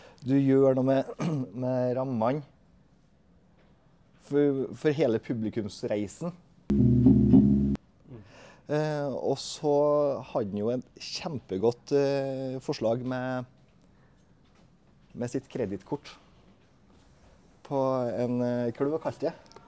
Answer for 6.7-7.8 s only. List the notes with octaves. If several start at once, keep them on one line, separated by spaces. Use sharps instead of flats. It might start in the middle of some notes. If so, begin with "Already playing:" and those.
Already playing: C#2
B2
C#2
C#2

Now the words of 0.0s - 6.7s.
Du gjør noe med, med rammene for, for hele publikumsreisen.